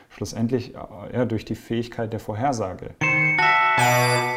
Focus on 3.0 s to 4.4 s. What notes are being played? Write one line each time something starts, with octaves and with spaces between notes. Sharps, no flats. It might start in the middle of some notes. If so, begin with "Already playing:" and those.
D#3 C5 C#7
F#4 E5 A5 B6
B2 D6 D#7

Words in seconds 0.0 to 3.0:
Schlussendlich äh, ja, durch die Fähigkeit der Vorhersage.